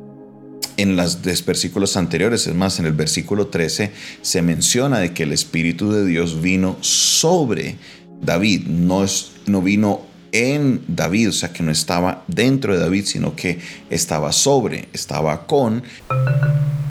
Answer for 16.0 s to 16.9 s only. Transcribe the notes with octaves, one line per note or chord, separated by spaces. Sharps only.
C3
D3
D3